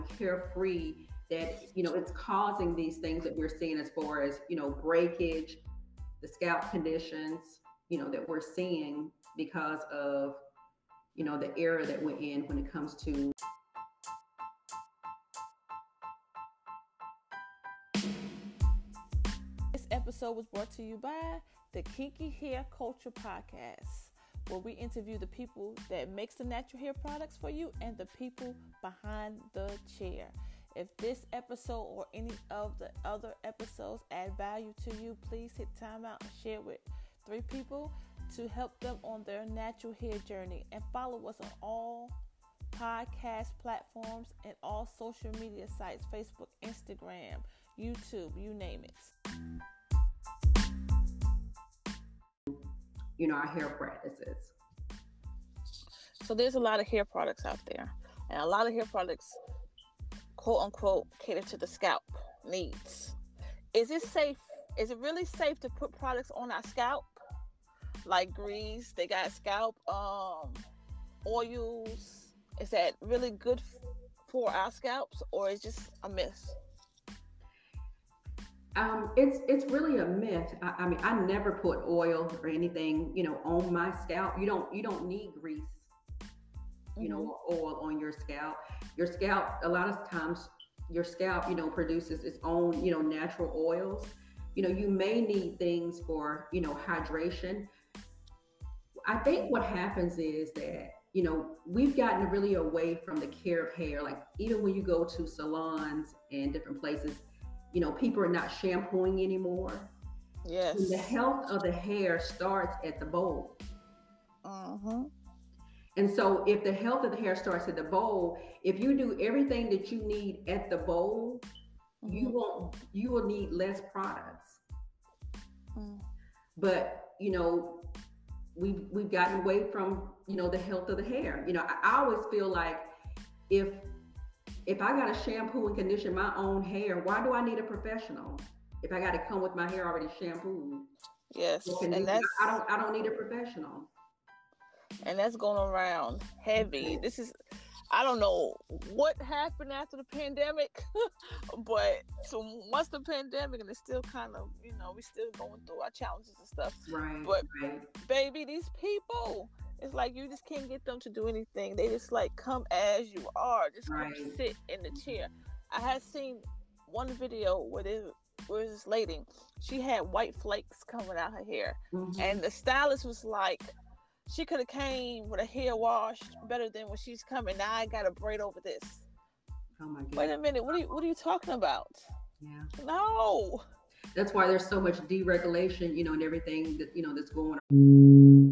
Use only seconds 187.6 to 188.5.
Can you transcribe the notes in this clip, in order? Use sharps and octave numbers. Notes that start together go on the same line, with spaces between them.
C#3